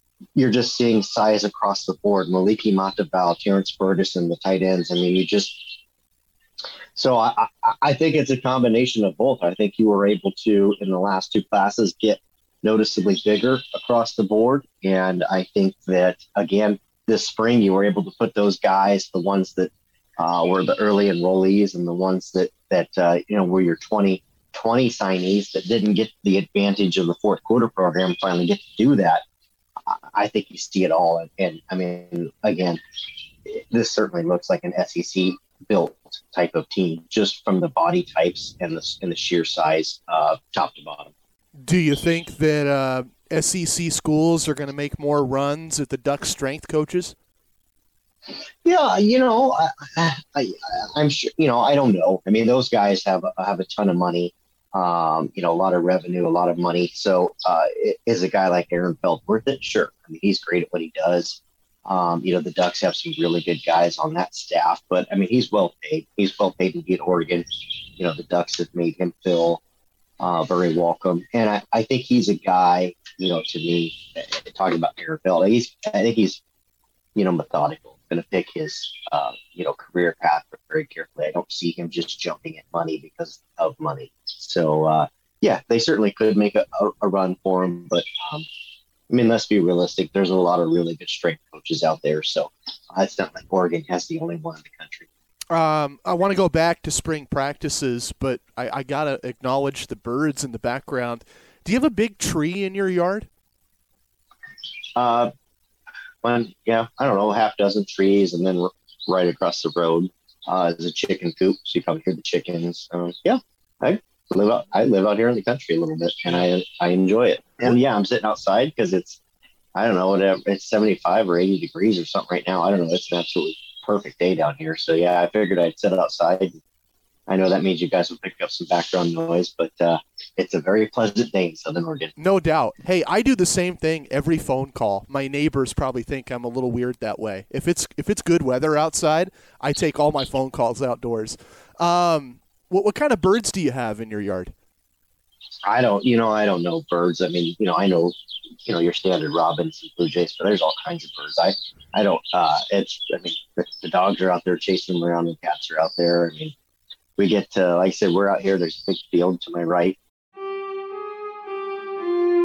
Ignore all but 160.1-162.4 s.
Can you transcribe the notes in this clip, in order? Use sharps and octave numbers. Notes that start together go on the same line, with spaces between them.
G4
G#4
G4
F4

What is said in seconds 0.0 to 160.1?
you're just seeing size across the board. Moliki Matavao, Terrence Ferguson, the tight ends. I mean, you just so I, I, I think it's a combination of both. I think you were able to in the last two classes get noticeably bigger across the board, and I think that again this spring you were able to put those guys, the ones that uh, were the early enrollees, and the ones that that uh, you know were your 2020 signees that didn't get the advantage of the fourth quarter program finally get to do that. I, I think you see it all, and, and I mean again, this certainly looks like an SEC built type of team, just from the body types and the and the sheer size, uh, top to bottom. Do you think that uh, SEC schools are going to make more runs at the Duck strength coaches? Yeah, you know, I, I, I'm sure. You know, I don't know. I mean, those guys have have a ton of money. Um, you know, a lot of revenue, a lot of money. So, uh, is a guy like Aaron Feld worth it? Sure. I mean, he's great at what he does. Um, you know, the Ducks have some really good guys on that staff, but I mean, he's well paid. He's well paid to be at Oregon. You know, the Ducks have made him feel uh, very welcome, and I, I think he's a guy. You know, to me, talking about Aaron Feld, he's I think he's you know methodical. Going to pick his uh, you know career path very carefully. I don't see him just jumping at money because of money. So uh, yeah, they certainly could make a, a, a run for him, but um, I mean, let's be realistic. There's a lot of really good strength coaches out there, so uh, it's not like Oregon has the only one in the country. Um, I want to go back to spring practices, but I, I got to acknowledge the birds in the background. Do you have a big tree in your yard? Uh, one, yeah, I don't know, half dozen trees, and then right across the road uh, is a chicken coop, so you probably hear the chickens. Um, yeah, I live out. I live out here in the country a little bit, and I I enjoy it. And yeah, I'm sitting outside because it's I don't know whatever it's 75 or 80 degrees or something right now. I don't know. It's an absolutely perfect day down here. So yeah, I figured I'd sit outside. I know that means you guys will pick up some background noise, but uh, it's a very pleasant day in Southern Oregon. No doubt. Hey, I do the same thing every phone call. My neighbors probably think I'm a little weird that way. If it's if it's good weather outside, I take all my phone calls outdoors. Um, what what kind of birds do you have in your yard? I don't, you know, I don't know birds. I mean, you know, I know, you know, your standard robins and blue jays, but there's all kinds of birds. I, I don't. Uh, it's, I mean, the, the dogs are out there chasing them around, and cats are out there. I mean, we get to, like I said, we're out here. There's a big field to my right.